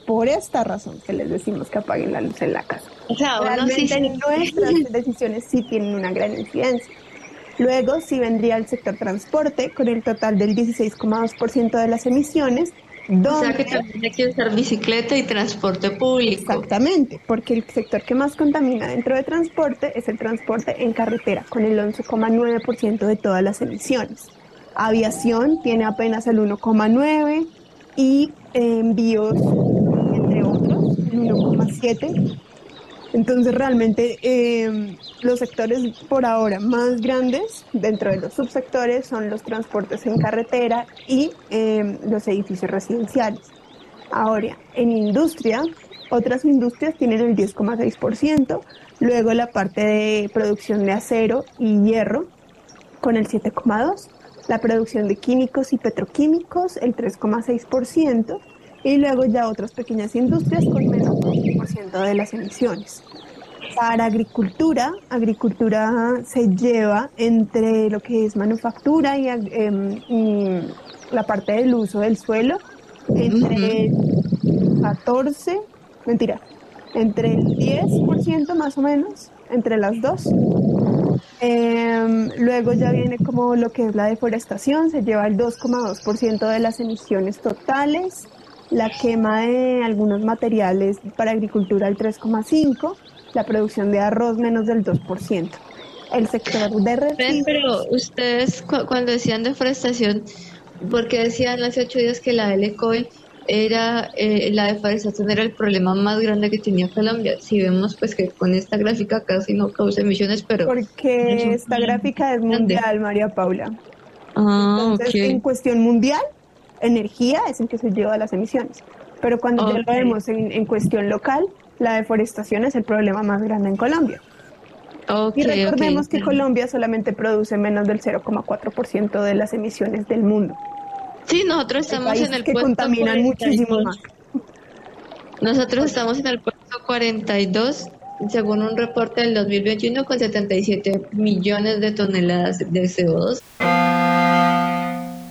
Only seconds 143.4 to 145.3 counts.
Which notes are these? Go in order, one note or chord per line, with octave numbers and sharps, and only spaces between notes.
F3 B3